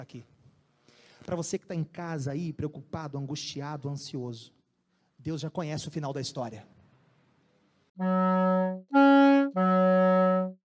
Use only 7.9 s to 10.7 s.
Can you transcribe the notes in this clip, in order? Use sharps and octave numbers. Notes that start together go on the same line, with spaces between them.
F#3
C#4
F#3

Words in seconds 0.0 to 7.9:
aqui. Para você que está em casa aí, preocupado, angustiado, ansioso. Deus já conhece o final da história.